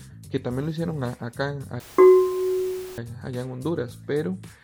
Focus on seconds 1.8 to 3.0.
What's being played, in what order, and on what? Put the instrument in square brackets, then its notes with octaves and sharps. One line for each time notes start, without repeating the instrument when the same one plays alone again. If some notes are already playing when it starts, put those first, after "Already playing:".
[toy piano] F#4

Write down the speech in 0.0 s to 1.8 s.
Que también lo hicieron acá